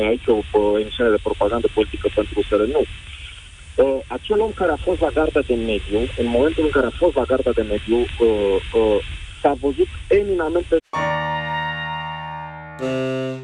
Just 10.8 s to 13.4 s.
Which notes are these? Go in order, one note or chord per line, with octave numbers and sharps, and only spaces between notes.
D#2 D5 A#5 C#6
C3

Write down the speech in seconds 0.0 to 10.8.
aici o emisiune de propagandă politică pentru USR. Nu. Acel om care a fost la garda de mediu, în momentul în care a fost la garda de mediu, s-a văzut eminamente